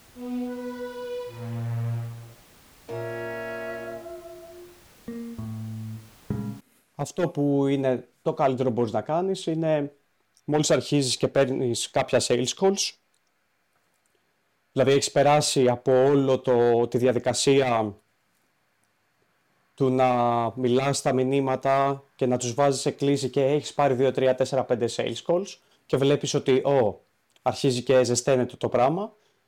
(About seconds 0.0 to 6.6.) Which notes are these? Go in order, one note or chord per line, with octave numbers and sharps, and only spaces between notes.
B3
B4
A#2
A#2 C#4 F4 A#4 E5
A#3
A2
A#2 C#3 G3 G#3